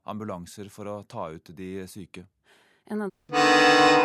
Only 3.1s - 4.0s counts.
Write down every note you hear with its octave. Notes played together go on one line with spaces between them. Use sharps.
D3 D#3 B3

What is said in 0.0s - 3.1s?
ambulanser for å ta ut de syke. En av